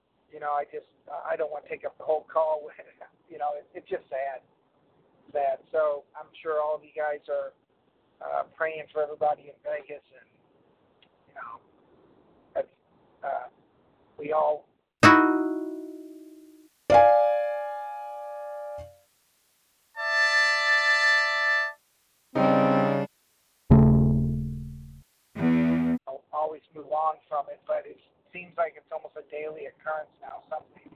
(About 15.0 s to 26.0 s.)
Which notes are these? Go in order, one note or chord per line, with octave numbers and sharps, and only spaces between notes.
D#4 E4 F#4
D5 F5 G#5
D5 E5 A5
C#3 G3 C4 D4 D#4
D#1 C#3 A3
E2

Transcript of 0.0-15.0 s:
You know, I just I don't want to take up the whole call. you know, it, it's just sad, sad. So I'm sure all of you guys are uh, praying for everybody in Vegas, and you know, that's, uh, we all